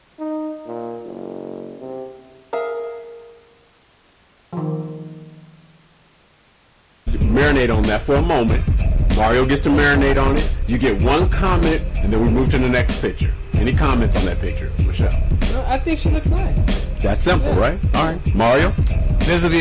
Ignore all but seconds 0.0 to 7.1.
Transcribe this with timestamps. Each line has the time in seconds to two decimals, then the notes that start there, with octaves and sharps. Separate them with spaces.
0.19 D#4
0.66 A#2
1.05 F#1
1.80 C3
2.53 G#4 A#4 E5 F5
4.53 D#3 F3